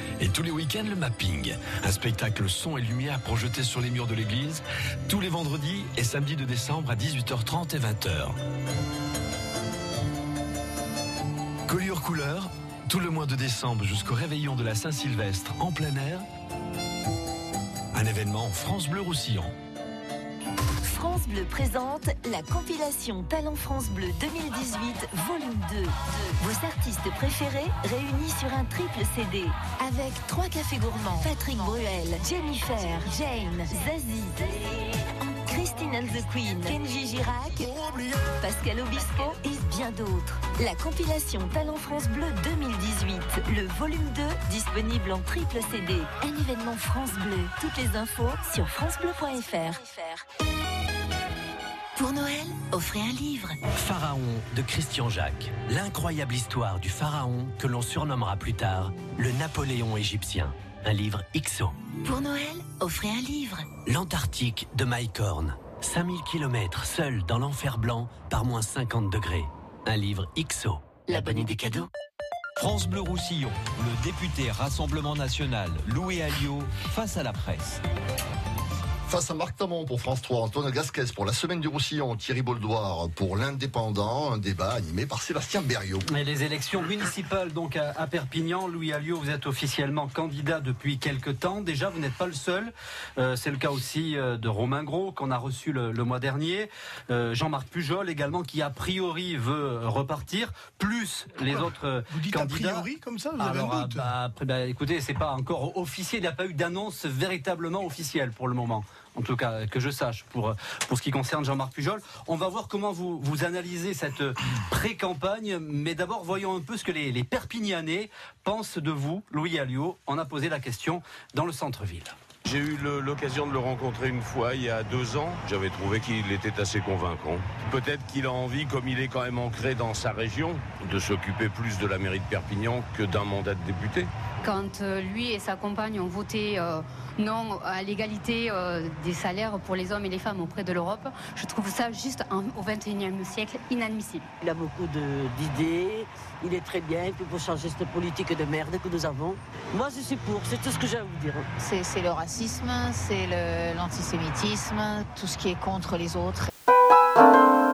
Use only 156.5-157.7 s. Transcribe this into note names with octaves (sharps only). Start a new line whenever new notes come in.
B4 G5
G#5 B5 E6
A3 A#3 C4 D4
C5